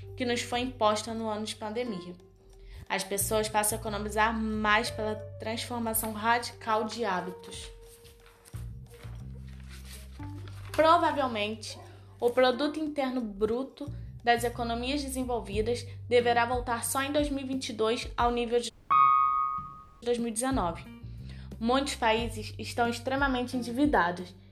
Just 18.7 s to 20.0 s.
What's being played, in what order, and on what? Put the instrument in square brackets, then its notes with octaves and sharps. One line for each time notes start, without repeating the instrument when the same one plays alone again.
[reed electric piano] C#6 D#6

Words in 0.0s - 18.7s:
que nos foi imposta no ano de pandemia. As pessoas passam a economizar mais pela transformação radical de hábitos. Provavelmente, o produto interno bruto das economias desenvolvidas deverá voltar só em 2022 ao nível de